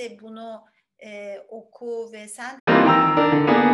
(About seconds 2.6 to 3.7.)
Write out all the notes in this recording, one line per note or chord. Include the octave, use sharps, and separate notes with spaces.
E3 G3 A#3 C4 D#4 F4
D#3 G5 A#5 E6
D4 A#4
D3
A#3 B3 D4 G#4